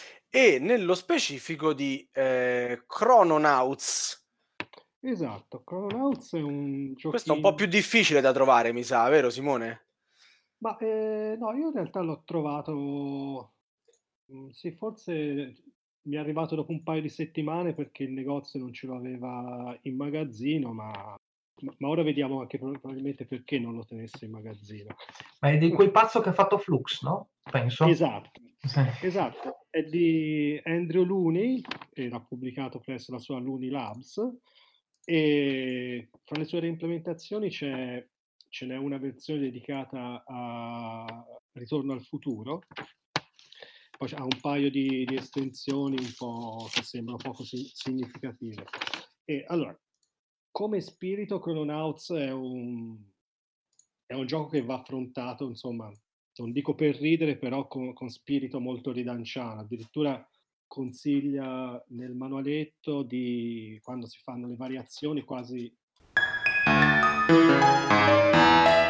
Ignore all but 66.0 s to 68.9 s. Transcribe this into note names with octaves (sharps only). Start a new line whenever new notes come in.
G#6
D#7
D2
A6
D#6
E3
C#3
G#5
G#2
D5
E2
E5